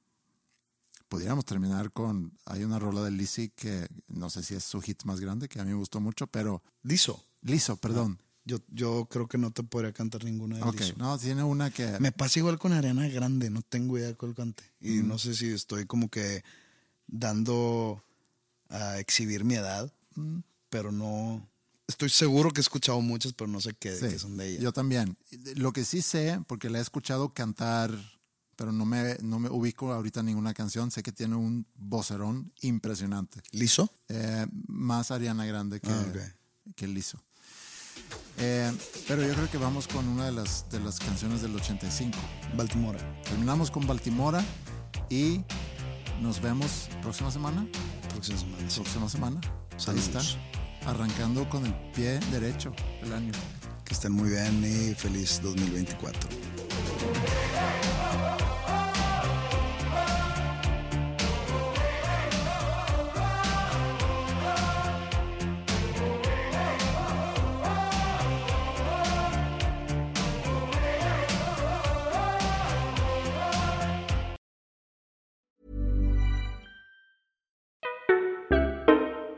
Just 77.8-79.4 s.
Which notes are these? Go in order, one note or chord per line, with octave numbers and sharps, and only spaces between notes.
B4 D#5
F#4 A4
C#2 G4 E5 F#6 C#7
C4 D#4 A4 A#4 D#5